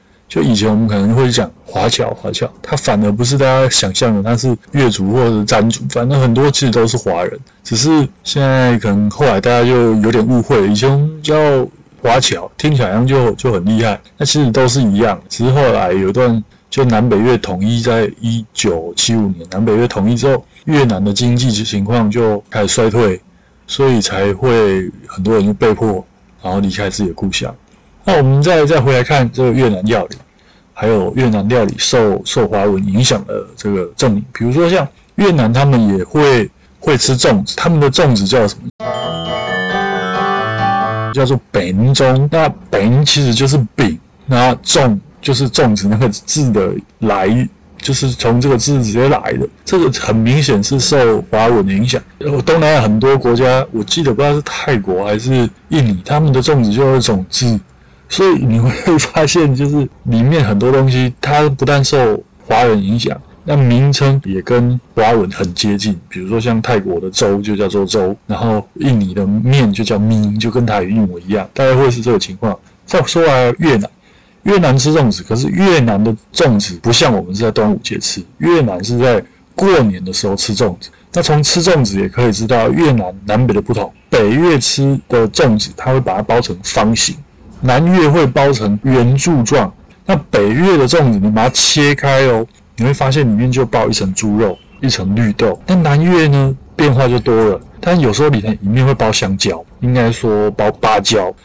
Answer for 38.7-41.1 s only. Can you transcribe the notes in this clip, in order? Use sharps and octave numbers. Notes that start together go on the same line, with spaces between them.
B2 A3
G7
E2 F#7
G7
B2 A3 F#7
C#7
F#2 A6
D3 G3 B3 D4 G6
F#2 F#6
E6
D3 G3 B3 D4 C#6
D6
A2 E6
G3 C#4 G4
A2